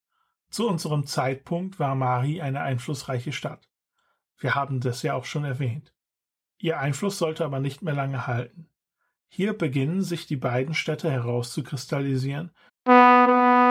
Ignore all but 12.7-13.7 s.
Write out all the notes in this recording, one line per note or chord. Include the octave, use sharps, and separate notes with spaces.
B3
B3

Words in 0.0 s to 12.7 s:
Zu unserem Zeitpunkt war Mari eine einflussreiche Stadt. Wir haben das ja auch schon erwähnt. Ihr Einfluss sollte aber nicht mehr lange halten. Hier beginnen sich die beiden Städte herauszukristallisieren,